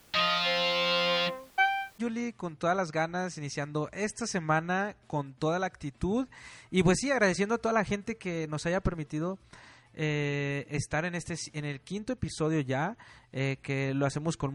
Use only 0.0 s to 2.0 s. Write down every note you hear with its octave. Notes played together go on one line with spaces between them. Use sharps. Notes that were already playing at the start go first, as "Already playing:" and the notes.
F3 F4 D#5
C4
G5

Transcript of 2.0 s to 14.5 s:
Julie, con todas las ganas, iniciando esta semana con toda la actitud. Y pues sí, agradeciendo a toda la gente que nos haya permitido eh, estar en este en el quinto episodio ya eh, que lo hacemos con